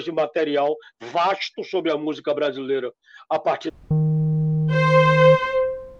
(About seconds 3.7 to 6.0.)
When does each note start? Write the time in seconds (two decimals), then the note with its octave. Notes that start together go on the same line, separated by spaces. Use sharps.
3.91 D#3
4.71 C5